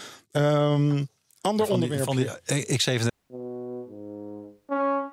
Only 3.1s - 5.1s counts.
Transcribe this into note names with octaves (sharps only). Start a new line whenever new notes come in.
B2
G#2
C#4